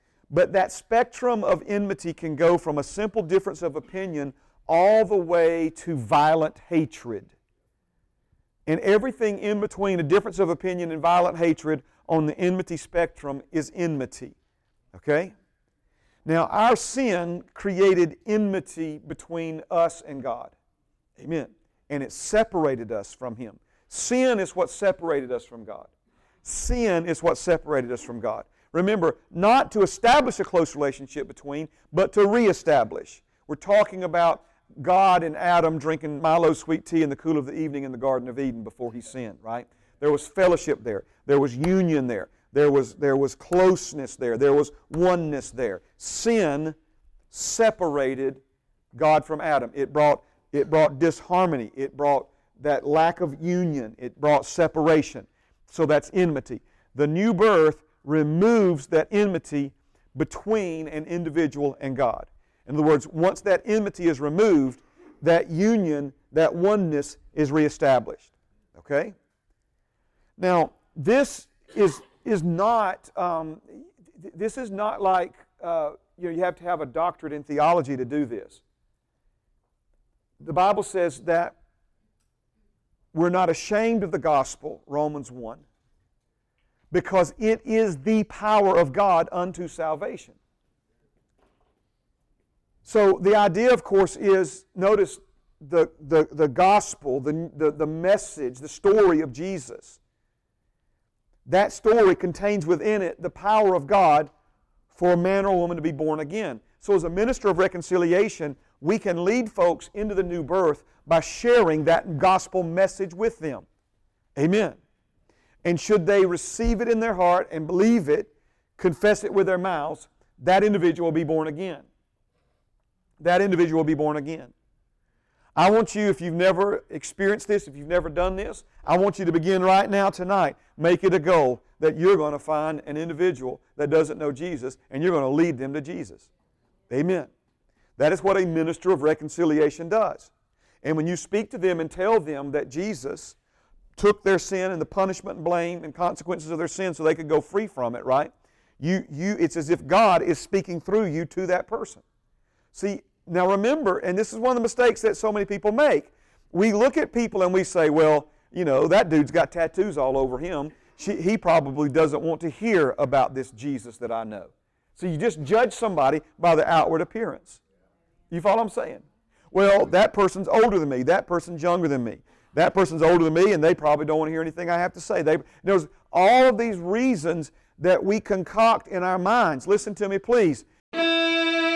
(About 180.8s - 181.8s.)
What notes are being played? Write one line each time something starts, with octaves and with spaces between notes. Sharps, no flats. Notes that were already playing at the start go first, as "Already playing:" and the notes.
E4